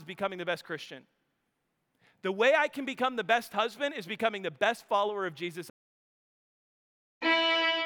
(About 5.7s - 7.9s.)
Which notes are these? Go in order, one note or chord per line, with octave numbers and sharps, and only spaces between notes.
E4